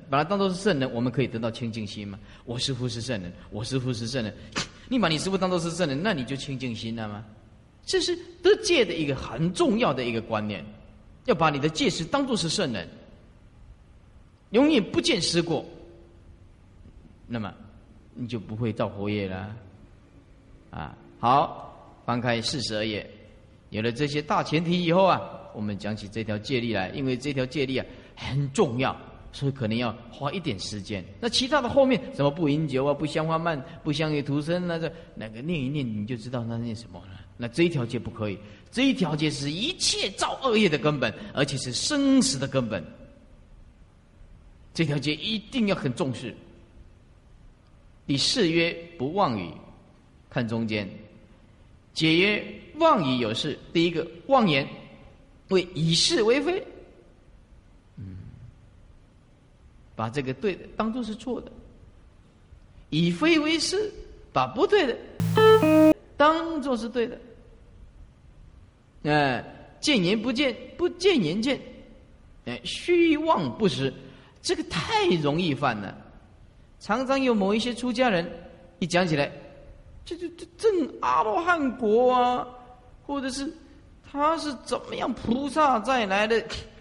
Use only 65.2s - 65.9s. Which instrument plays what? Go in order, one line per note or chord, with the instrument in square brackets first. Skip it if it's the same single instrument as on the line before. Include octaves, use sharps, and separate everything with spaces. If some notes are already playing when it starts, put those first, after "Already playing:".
Already playing: [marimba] A2 E3
[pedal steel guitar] A4
D#4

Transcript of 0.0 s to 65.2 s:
把它当作是圣人，我们可以得到清净心吗？我师父是圣人，我师父是圣人。你把你师父当作是圣人，那你就清净心了吗？这是得戒的一个很重要的一个观念。要把你的戒师当作是圣人，永远不见失过，那么你就不会造活业了。啊，好。翻开四十二页，有了这些大前提以后啊，我们讲起这条戒律来，因为这条戒律啊很重要，所以可能要花一点时间。那其他的后面什么不饮酒啊、不香花漫、不香于徒生，那个那个念一念你就知道那念什么了。那这一条戒不可以，这一条戒是一切造恶业的根本，而且是生死的根本。这条戒一定要很重视。第四曰不妄语，看中间。解曰：妄语有事。第一个妄言，为以是为非。嗯，把这个对的当做是错的；以非为是，把不对的